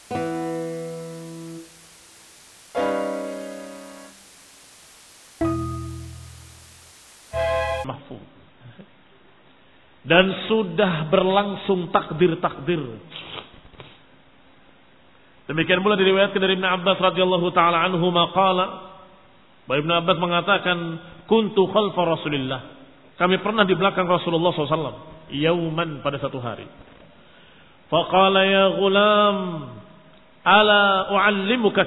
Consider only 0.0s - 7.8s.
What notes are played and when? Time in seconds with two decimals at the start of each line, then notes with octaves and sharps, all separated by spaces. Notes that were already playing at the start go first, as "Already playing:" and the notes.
0.11 E3 B3
2.75 G3 C#4 D#4 B4 C#5 F5
5.41 E2 B2 G#3 E4 D#6
7.34 D#1 C5 E5 G#5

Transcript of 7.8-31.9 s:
mahfuz. Dan sudah berlangsung takdir-takdir. Demikian pula diriwayatkan dari Ibn Abbas radhiyallahu taala anhu maqala bahwa Ibn Abbas mengatakan kuntu khalfa Rasulillah. Kami pernah di belakang Rasulullah SAW. Yauman pada satu hari. Faqala ya gulam. Ala uallimuka